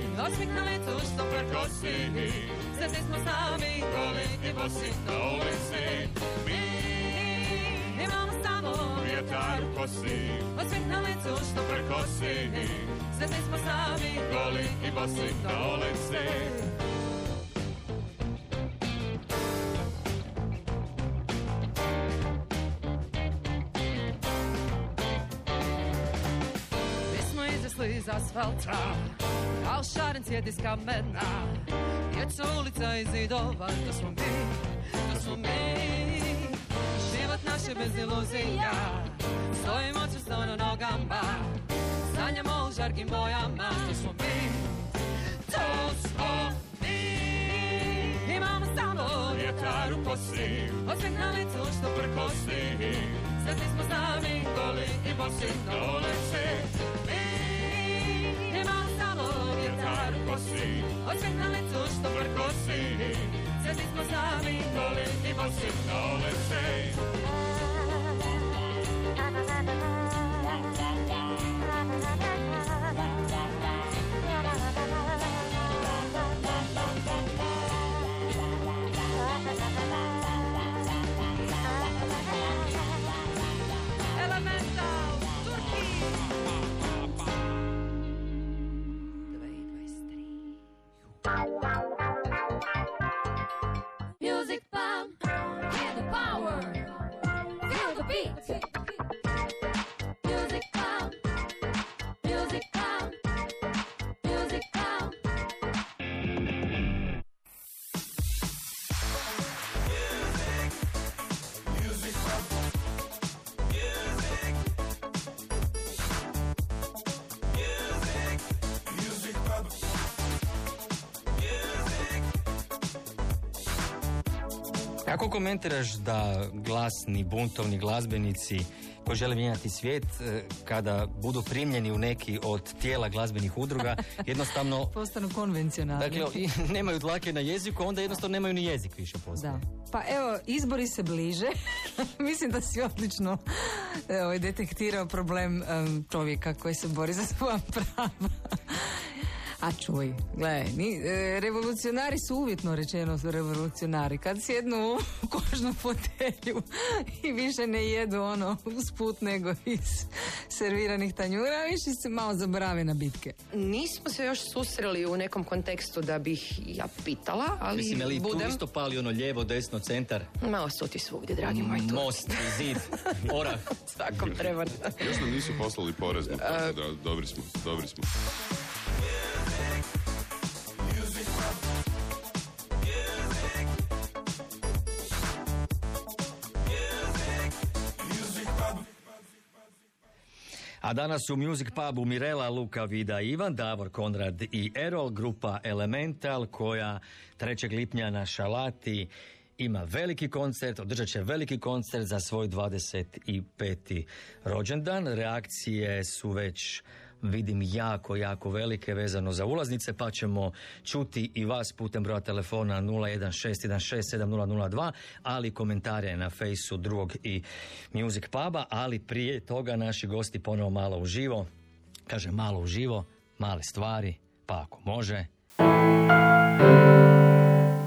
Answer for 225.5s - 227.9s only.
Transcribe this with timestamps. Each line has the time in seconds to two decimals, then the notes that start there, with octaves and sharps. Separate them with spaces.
225.59 A2 E3 A3
226.09 F5 F6
226.59 D3 G3 C4